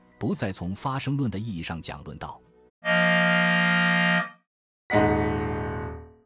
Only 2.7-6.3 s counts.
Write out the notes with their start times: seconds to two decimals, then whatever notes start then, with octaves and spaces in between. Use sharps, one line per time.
2.84 F3 A#3 D#5
4.90 D#1 G#2 D#5 F#5 B6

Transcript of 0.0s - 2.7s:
不再从发生论的意义上讲论道。